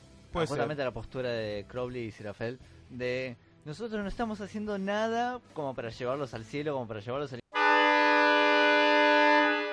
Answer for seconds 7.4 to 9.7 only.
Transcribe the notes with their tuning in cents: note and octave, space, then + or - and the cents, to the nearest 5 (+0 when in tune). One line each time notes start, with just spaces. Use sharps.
D4 +20 G#4 +0 B4 +0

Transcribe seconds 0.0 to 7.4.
Ah, Justamente la postura de Crowley y Sirafel de nosotros no estamos haciendo nada como para llevarlos al cielo, como para llevarlos al